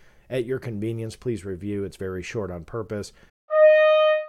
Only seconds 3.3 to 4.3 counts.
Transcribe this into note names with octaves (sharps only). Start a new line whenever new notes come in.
D#5